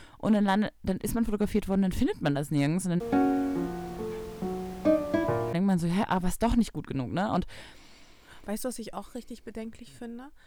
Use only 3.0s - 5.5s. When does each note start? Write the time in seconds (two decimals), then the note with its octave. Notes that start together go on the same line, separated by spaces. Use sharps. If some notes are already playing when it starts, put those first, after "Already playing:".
Already playing: A#3
3.12 C#4 F#4
3.56 F3
3.99 A3
4.42 F#3
4.85 D4 D#4
5.14 E4
5.28 A#2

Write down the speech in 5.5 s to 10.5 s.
denkt man so, hä, aber ist doch nicht gut genug, ne? Und Weißt du, was ich auch richtig bedenklich finde?